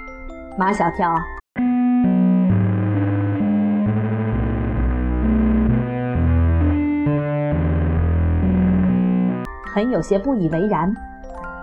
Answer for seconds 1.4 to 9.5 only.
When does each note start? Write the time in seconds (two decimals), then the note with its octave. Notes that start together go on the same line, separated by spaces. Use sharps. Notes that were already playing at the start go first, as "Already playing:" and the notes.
1.58 B3
2.04 F#3
2.49 G#2
2.94 D4
3.40 G#3
3.86 A2
4.32 B1
4.77 B1
5.23 A3
5.68 B2
6.15 E2
6.61 D4
7.06 D3
7.52 E2
7.97 E1
8.42 F#3
8.88 B2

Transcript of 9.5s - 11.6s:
很有些不以为然。